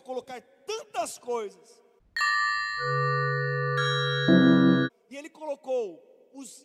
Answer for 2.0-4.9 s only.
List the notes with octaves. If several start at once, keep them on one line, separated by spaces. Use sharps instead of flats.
D6 A6 A#6
C#3 B4 F#6
F6 G#6
F#3 C4 E4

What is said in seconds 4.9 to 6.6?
e ele colocou os